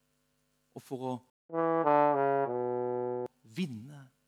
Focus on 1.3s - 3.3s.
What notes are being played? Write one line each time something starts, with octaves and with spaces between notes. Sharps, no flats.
E3
D3
C#3
B2